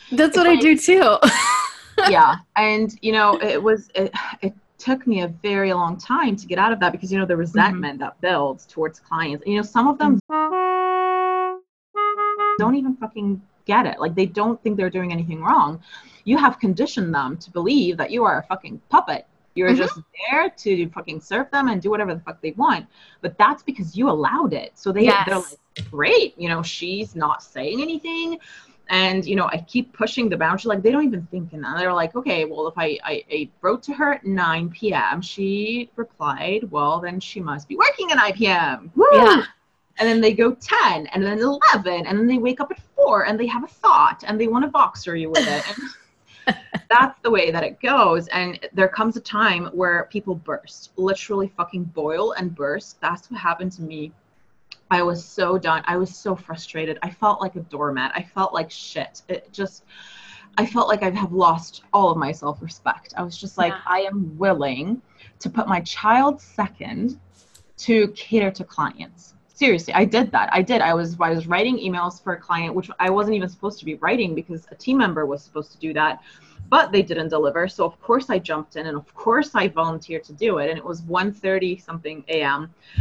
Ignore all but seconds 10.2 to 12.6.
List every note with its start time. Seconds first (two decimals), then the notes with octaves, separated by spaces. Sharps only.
10.31 D#4
10.52 F#4
11.96 G#4
12.17 G#4
12.38 G#4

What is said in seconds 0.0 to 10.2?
That's what I, I do too. yeah. And, you know, it was, it, it took me a very long time to get out of that because, you know, the resentment mm-hmm. that builds towards clients. And, you know, some of them mm-hmm.